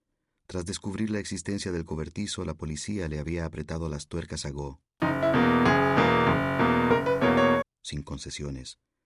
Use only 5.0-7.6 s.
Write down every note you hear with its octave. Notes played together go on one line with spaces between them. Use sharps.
F#1 D#4
E4
E2 B2 A#3
F#1 G#4
E2 B2 A#3
F#1
E2 B2 A#3
F#1 A#4
B4
E2 B2 A#3 C#5
C#5